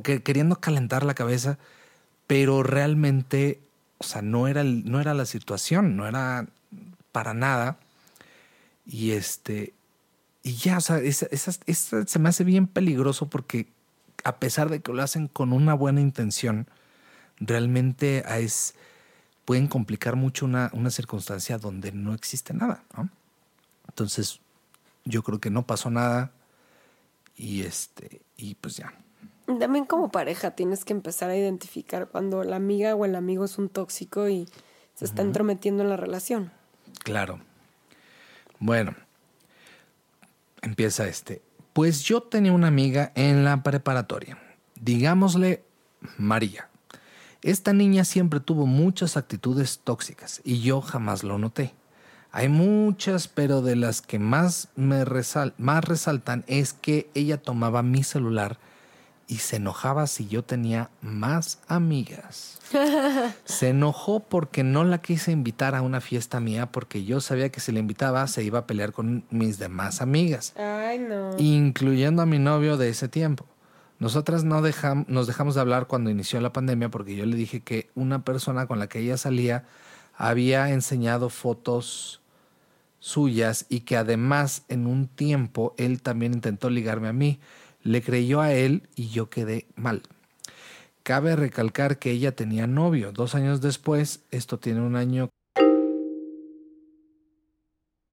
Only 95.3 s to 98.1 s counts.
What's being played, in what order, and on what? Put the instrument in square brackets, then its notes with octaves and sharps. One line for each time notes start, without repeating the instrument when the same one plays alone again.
[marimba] D#4 E4 G4 A#4 C5 G5